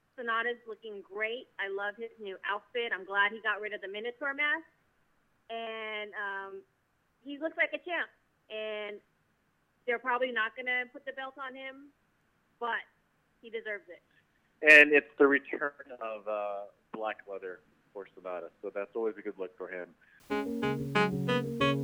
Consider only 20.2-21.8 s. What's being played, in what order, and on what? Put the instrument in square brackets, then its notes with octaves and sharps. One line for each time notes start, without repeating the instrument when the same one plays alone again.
[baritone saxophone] G#3 [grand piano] C#4
[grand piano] A#3
[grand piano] C#3 [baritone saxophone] G#3
[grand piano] C#3
[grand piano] F#3 [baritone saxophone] G#3
[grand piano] C#3
[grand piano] A#3 [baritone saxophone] B3
[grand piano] A#3
[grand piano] C#3 [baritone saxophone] C#4